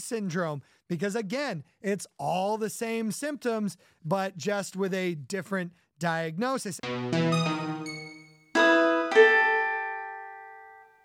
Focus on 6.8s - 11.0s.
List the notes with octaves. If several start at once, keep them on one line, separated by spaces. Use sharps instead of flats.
B2
E3
D#6
D#3
C#7
E4 B4 D#6
G4 A4